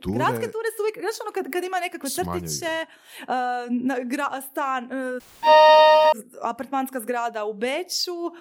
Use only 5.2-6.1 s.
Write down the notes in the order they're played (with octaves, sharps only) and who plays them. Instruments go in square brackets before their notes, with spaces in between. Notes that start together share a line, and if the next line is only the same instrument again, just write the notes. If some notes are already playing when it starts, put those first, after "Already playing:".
[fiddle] D#5 A#5